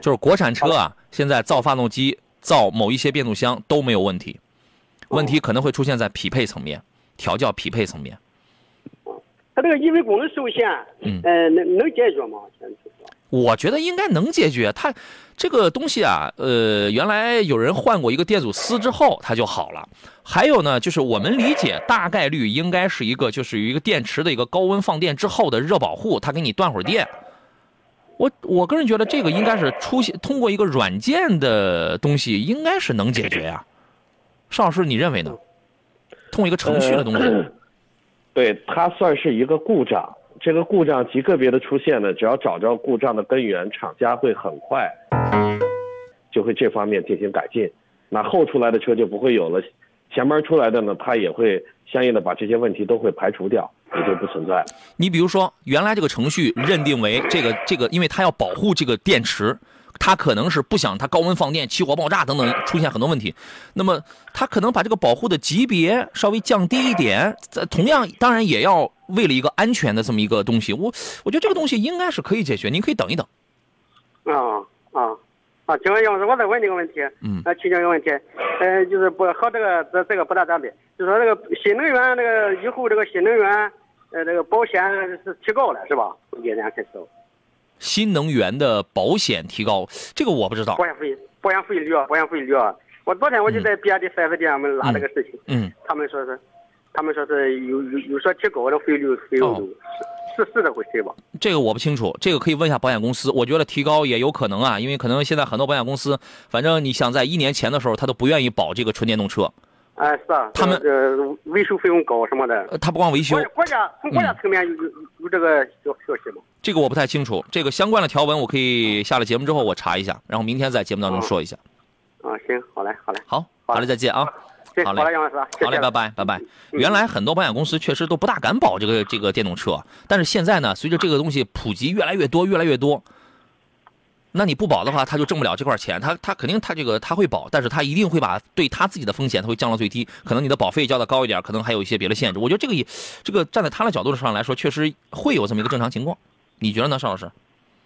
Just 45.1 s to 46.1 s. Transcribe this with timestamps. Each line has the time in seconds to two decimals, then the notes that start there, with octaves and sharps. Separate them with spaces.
45.12 E1
45.32 G#2
45.61 B4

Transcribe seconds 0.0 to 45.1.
就是国产车啊，现在造发动机、造某一些变速箱都没有问题，问题可能会出现在匹配层面、调教匹配层面。它这个因为功能受限，嗯呃，能能解决吗？我觉得应该能解决。它这个东西啊，呃，原来有人换过一个电阻丝之后，它就好了。还有呢，就是我们理解大概率应该是一个，就是一个电池的一个高温放电之后的热保护，它给你断会儿电。我我个人觉得这个应该是出现通过一个软件的东西，应该是能解决呀、邵老师，你认为呢？通过一个程序的东西，呃对，它算是一个故障。这个故障极个别的出现呢，只要找着故障的根源，厂家会很快